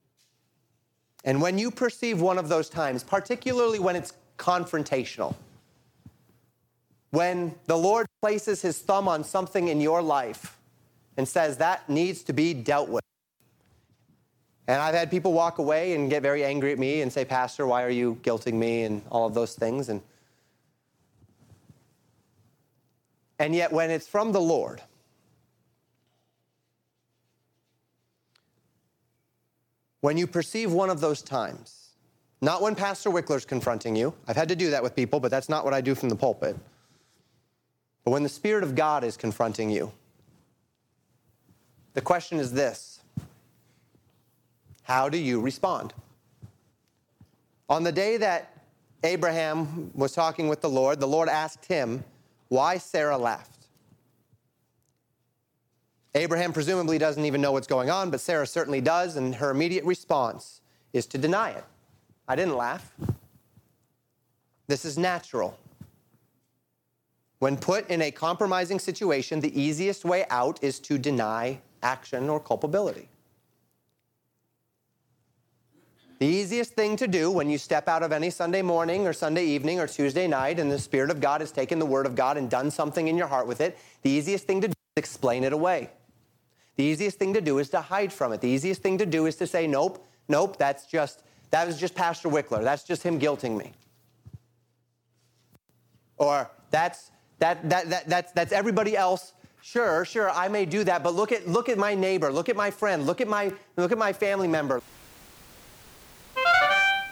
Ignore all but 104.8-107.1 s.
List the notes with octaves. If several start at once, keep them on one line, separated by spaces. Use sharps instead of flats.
C5
F5
F#5
D5
G5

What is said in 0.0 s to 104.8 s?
And when you perceive one of those times, particularly when it's confrontational, when the Lord places his thumb on something in your life and says that needs to be dealt with. And I've had people walk away and get very angry at me and say, Pastor, why are you guilting me? And all of those things. And, and yet, when it's from the Lord, when you perceive one of those times, not when Pastor Wickler's confronting you, I've had to do that with people, but that's not what I do from the pulpit. But when the Spirit of God is confronting you, the question is this How do you respond? On the day that Abraham was talking with the Lord, the Lord asked him why Sarah laughed. Abraham presumably doesn't even know what's going on, but Sarah certainly does, and her immediate response is to deny it. I didn't laugh. This is natural. When put in a compromising situation, the easiest way out is to deny action or culpability. The easiest thing to do when you step out of any Sunday morning or Sunday evening or Tuesday night and the Spirit of God has taken the Word of God and done something in your heart with it, the easiest thing to do is explain it away. The easiest thing to do is to hide from it. The easiest thing to do is to say, nope, nope, that's just, that was just Pastor Wickler. That's just him guilting me. Or that's, that, that, that, that's, that's everybody else. Sure, sure, I may do that, but look at, look at my neighbor, look at my friend, look at my, look at my family member.